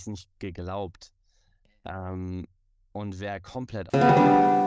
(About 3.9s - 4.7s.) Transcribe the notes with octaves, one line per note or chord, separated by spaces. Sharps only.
C#3
B3
G3
D4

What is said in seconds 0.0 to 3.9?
es nicht geglaubt. Ähm, und wäre komplett